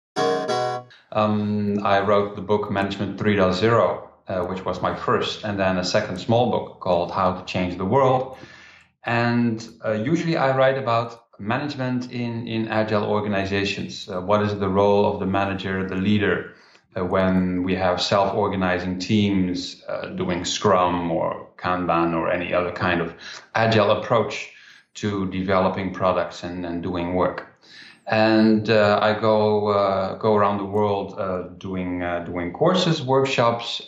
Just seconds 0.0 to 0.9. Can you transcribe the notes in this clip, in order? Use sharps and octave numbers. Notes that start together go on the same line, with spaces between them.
F#2 D#3 G#3 D#4 F#4
B2 G#3 B3 F#4